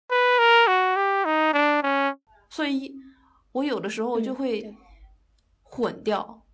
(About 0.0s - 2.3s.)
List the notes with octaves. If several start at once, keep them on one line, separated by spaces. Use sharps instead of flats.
B4
A#4
F#4
G4
D#4
D4
C#4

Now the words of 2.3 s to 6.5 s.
所以我有的时候就会混掉。